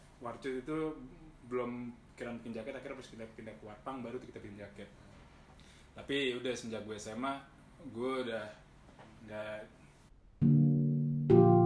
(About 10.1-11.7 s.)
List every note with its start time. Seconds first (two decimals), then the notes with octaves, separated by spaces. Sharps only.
10.42 D3 F#3 A#3
11.30 A#2 F3 A#3 F4 G4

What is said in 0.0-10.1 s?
warcut itu belum kira bikin jaket akhirnya pas kita pindah ke warpang baru kita bikin jaket. Tapi ya udah semenjak gue SMA gue udah udah